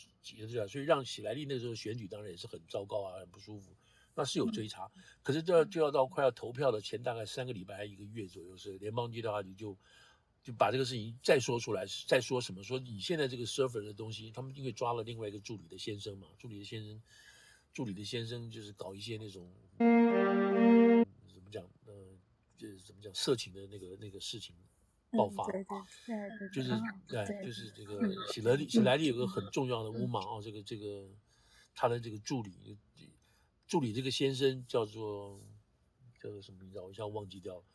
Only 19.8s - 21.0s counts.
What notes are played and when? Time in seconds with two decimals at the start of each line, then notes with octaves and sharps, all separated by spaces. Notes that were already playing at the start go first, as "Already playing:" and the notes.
Already playing: A#3
20.13 G3
20.54 A#3